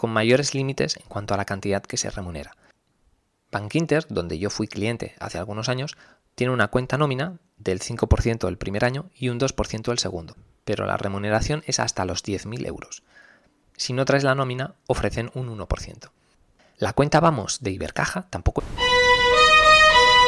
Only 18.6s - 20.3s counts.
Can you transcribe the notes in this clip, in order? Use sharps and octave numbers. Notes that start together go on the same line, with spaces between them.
B4 B5
D#5 D#6
D#5 D#6
B4 B5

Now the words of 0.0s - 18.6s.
con mayores límites en cuanto a la cantidad que se remunera, Bankinter, donde yo fui cliente hace algunos años, tiene una cuenta nómina del 5% el primer año y un 2% el segundo, pero la remuneración es hasta los 10.000 euros. Si no traes la nómina, ofrecen un 1%. La cuenta Vamos de Ibercaja tampoco